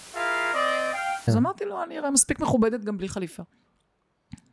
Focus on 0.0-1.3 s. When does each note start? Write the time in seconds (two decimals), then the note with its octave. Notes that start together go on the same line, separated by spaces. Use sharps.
0.15 E4 F4 G#4 A#4 E5 F5
0.53 C4 D5 D#5
0.93 F5 G5